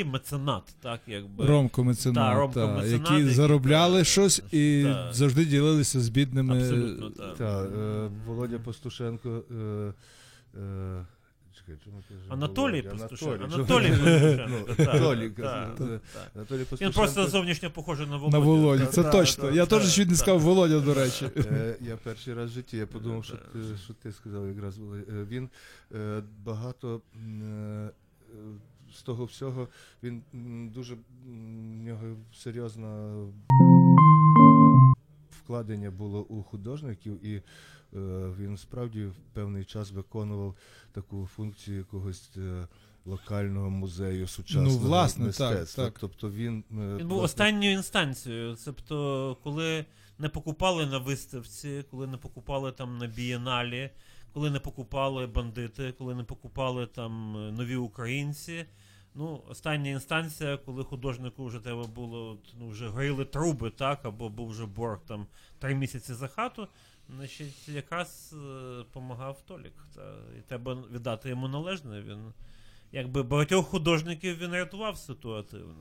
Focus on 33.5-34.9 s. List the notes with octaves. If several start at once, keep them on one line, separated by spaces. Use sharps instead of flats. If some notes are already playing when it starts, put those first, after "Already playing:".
Already playing: C3 A#5
F3 C4
D#3 C6
A#3 C#4 C6
C3